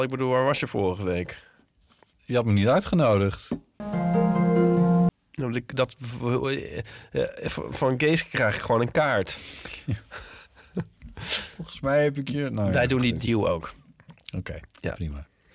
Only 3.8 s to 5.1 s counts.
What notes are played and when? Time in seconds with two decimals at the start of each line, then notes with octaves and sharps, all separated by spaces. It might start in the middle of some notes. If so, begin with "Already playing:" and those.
Already playing: G#3 D#5
3.93 F3 C5
4.13 G#3 A#4
4.35 F3 C5
4.55 C4 F4
4.77 F3